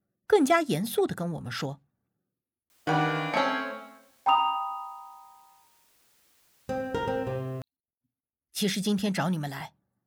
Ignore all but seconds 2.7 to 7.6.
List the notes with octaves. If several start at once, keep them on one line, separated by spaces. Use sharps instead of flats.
C3 D#3 E3 A#3 D4 G4 F#5
A3 C4 C#4 C#5 C#7
G5 A#5 B5 D#6 F7
C4
A#4
C4
C3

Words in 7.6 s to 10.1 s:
：“其实今天找你们来，